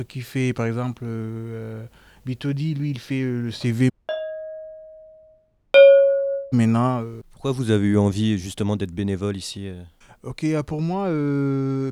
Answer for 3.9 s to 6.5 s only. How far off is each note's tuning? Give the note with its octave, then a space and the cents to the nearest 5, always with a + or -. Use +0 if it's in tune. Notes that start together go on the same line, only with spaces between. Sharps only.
D#5 +20
C#5 -5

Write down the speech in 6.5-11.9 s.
maintenant. euh, Pourquoi vous avez eu envie justement d'être bénévole ici euh? Ok, ah, pour moi, euh,